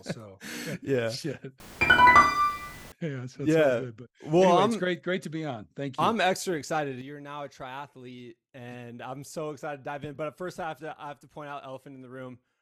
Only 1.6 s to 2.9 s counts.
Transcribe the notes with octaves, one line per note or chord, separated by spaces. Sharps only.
D7
F#6
B5
B6
D6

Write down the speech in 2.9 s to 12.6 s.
yeah, so yeah. Good, but well, anyway, it's great, great to be on. Thank you. I'm extra excited. You're now a triathlete, and I'm so excited to dive in. But first, I have to I have to point out elephant in the room.